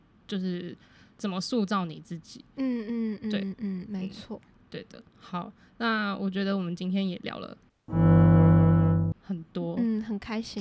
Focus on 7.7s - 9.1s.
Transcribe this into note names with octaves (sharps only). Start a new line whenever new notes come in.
G1 E3